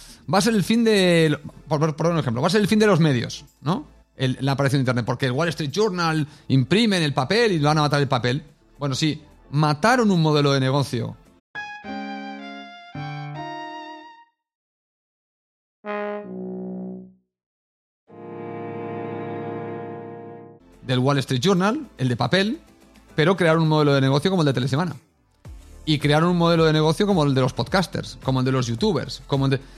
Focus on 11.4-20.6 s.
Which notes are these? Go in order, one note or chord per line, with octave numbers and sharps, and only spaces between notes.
G#5 G#6
G#3 C#4 G5
F5
D3 G5 C#6
D#4 F4 A#5
G#3
B1 F#3
A2 D3 F3 G#3 A#3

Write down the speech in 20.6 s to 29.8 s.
del Wall Street Journal, el de papel, pero crearon un modelo de negocio como el de Telesemana. Y crearon un modelo de negocio como el de los podcasters, como el de los youtubers, como el de...